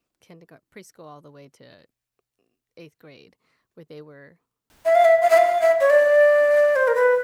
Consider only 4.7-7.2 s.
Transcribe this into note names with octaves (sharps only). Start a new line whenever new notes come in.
E5
F5
E5
F5
E5
F5
E5
C#5
D5
C5
A#4
B4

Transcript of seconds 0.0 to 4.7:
kindergarten, preschool, all the way to eighth grade, where they were,